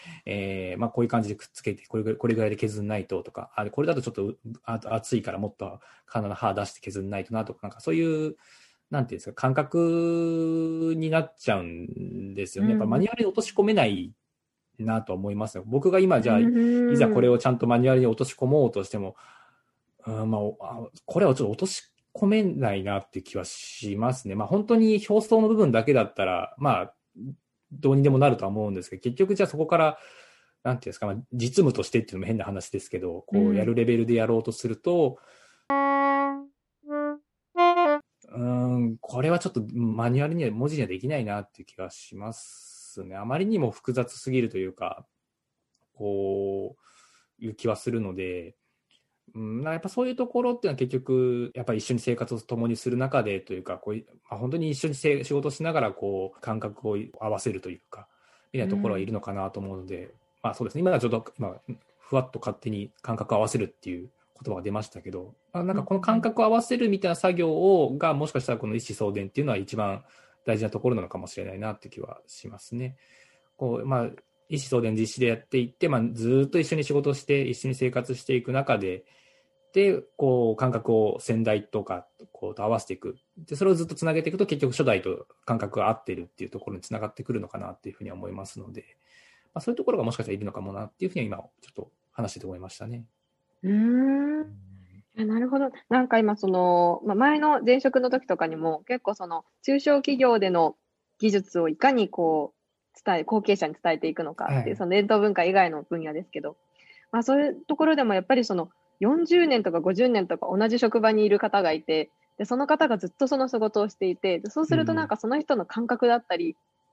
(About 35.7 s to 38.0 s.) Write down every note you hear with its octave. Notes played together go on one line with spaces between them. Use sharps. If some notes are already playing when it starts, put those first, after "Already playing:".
Already playing: C#4
D4
F4
F4
D4